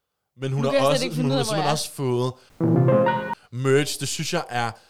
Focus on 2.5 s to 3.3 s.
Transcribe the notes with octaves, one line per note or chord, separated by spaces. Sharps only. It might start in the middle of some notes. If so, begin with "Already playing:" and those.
A#2 E3
C3 F4
G#3 C5
A#5 F#6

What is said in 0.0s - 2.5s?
Men hun Nu har, også, hun ud har simpelthen også fået